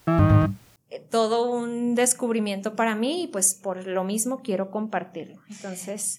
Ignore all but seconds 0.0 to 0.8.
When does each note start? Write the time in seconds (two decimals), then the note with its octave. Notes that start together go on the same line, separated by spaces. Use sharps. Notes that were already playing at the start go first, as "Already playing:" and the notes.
0.07 E3
0.18 G2 D#3
0.29 G#2
0.41 G2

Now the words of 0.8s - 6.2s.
todo un descubrimiento para mí y pues por lo mismo quiero compartirlo. Entonces...